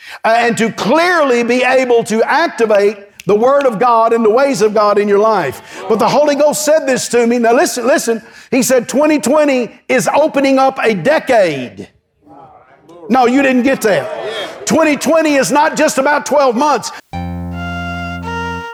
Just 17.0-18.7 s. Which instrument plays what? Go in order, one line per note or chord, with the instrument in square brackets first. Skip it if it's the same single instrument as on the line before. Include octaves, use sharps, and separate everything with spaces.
[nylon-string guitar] F2 G5
[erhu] F5
A#4